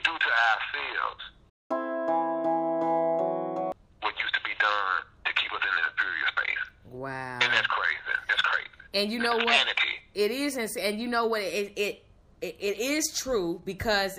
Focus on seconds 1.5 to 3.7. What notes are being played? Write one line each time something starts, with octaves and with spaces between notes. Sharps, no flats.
C4 E4
E3
E3
E3
F#3
F#3